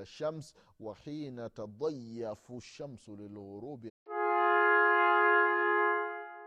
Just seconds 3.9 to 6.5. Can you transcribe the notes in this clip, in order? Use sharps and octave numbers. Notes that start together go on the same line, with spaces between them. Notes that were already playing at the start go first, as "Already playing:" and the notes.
F4 G#4